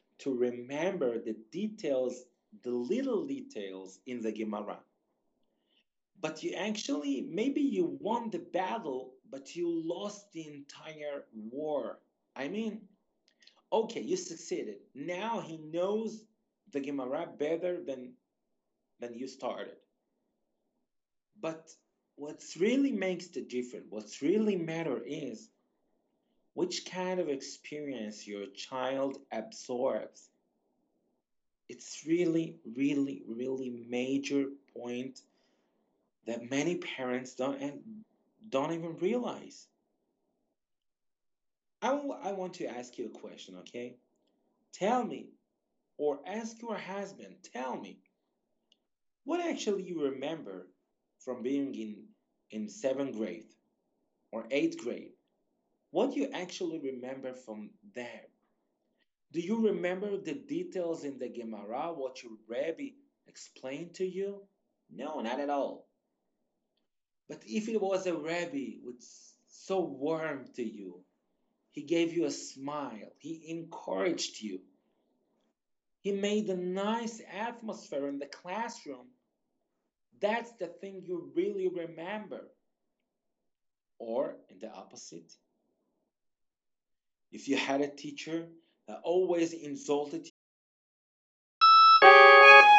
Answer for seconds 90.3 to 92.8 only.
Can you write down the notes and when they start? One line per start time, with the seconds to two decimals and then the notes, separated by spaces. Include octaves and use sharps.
91.61 E6
92.02 G4 G#4 C#5
92.44 G#5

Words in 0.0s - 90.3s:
to remember the details, the little details in the Gemara. But you actually, maybe you won the battle, but you lost the entire war. I mean, okay, you succeeded. Now he knows the Gemara better than than you started. But what's really makes the difference, what's really matter is which kind of experience your child absorbs. It's really, really, really major point that many parents don't and don't even realize. I, I want to ask you a question, okay? Tell me, or ask your husband, tell me, what actually you remember from being in, in seventh grade or eighth grade What do you actually remember from there? Do you remember the details in the Gemara, what your Rebbe explained to you? No, not at all. But if it was a Rebbe with so warm to you, he gave you a smile, he encouraged you, he made a nice atmosphere in the classroom, that's the thing you really remember. Or in the opposite, if you had a teacher that always insulted